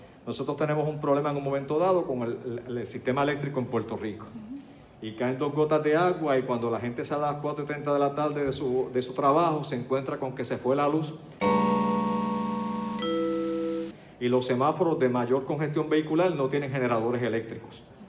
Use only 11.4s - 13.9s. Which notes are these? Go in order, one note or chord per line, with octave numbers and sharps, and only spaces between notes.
C#2 G2 A3 A#5 C#6
E4 B4